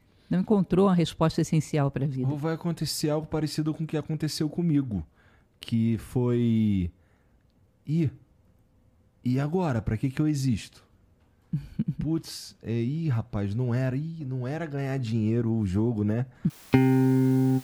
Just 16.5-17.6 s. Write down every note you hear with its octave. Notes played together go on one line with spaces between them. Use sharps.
C3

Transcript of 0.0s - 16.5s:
Não encontrou uma resposta essencial para a vida. Ou vai acontecer algo parecido com o que aconteceu comigo, que foi e e agora, para que que eu existo? Putz, é, ih, rapaz, não era, ih, não era ganhar dinheiro o jogo, né?